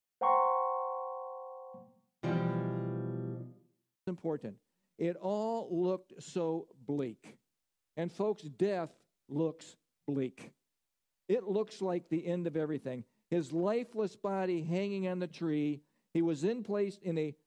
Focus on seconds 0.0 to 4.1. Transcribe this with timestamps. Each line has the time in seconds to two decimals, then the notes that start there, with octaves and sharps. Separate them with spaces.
0.21 C5 F#5 G5 A#5 C6 C#6
2.23 B2 E3 F3 G3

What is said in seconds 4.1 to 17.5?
important. It all looked so bleak. And folks, death looks bleak. It looks like the end of everything. His lifeless body hanging on the tree. He was in place in a